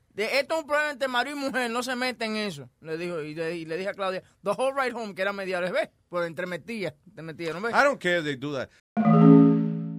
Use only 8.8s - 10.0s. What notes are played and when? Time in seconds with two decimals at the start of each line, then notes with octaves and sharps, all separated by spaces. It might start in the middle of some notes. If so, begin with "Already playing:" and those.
8.97 A3
9.05 E3
9.13 G#4
9.21 C#4